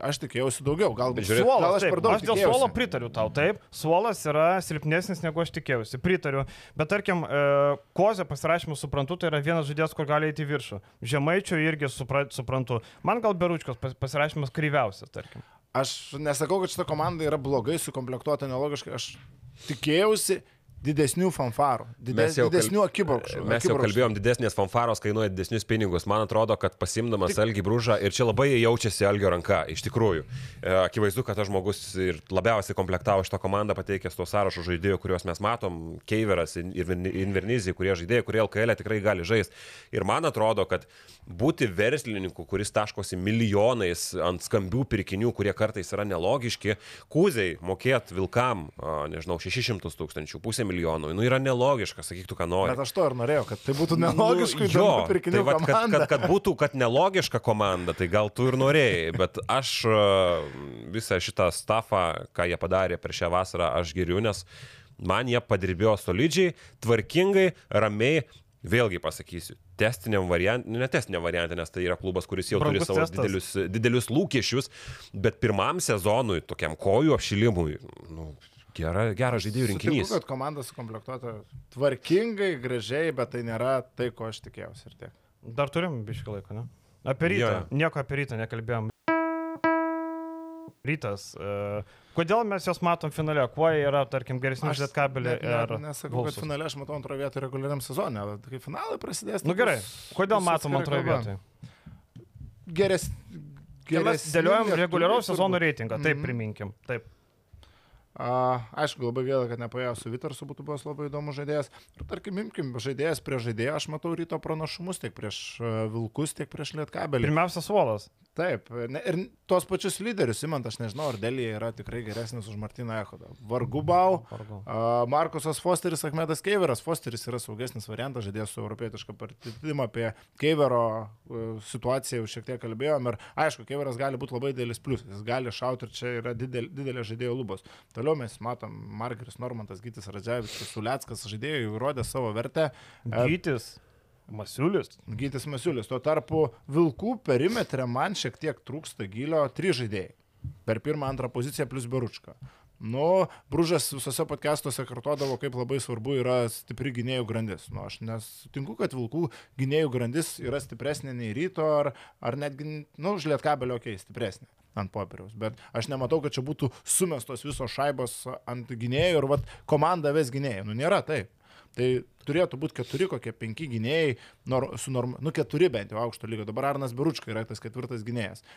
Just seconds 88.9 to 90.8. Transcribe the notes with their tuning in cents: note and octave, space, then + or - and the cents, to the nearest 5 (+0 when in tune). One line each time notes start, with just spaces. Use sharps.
E4 -25
E4 -25